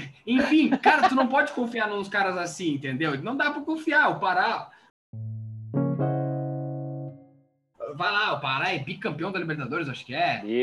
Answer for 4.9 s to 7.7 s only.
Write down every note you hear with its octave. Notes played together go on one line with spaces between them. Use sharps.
A2
C#3 F3 A#3 C#4
C#3 C#4 E4 C5 D#5 F#5